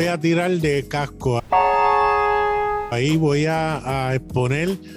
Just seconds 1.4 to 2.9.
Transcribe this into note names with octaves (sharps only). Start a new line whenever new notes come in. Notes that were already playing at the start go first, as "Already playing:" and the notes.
G#4 C#5 F#5 A5 A#5